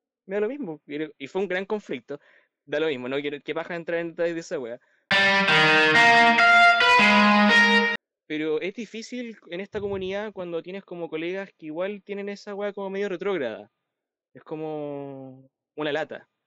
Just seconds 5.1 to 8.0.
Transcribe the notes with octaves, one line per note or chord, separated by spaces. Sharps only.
G3
D#3
A#3
F5
B4
G#3
A#4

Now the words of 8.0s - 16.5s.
Pero es difícil en esta comunidad cuando tienes como colegas que igual tienen esa wea como medio retrógrada. Es como una lata.